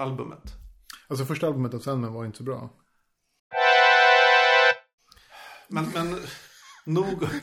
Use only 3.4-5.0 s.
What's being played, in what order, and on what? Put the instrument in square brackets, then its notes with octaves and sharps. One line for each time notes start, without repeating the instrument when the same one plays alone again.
[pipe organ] B4 C5 E5 F#5 G5 A5